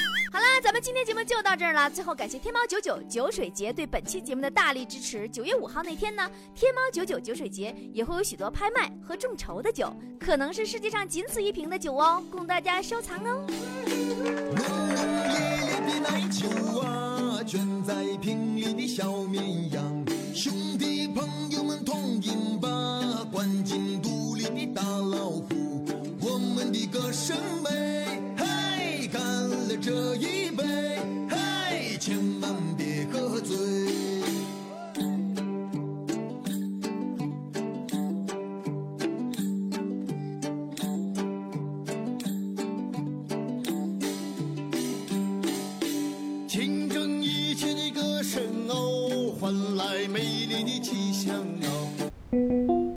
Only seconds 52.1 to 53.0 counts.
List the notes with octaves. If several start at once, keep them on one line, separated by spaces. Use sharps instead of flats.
B3
B3
F4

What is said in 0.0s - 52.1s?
好啦，咱们今天节目就到这儿了。最后感谢天猫九九酒水节对本期节目的大力支持。九月五号那天呢，天猫九九酒水节也会有许多拍卖和众筹的酒，可能是世界上仅此一瓶的酒哦，供大家收藏哦。酒啊，卷在瓶里的小绵羊，兄弟朋友们同饮吧，关进肚里的大老虎，我们的歌声美。这一杯，嘿，千万别喝醉。听正义气的歌声哦，换来美丽的吉祥哦。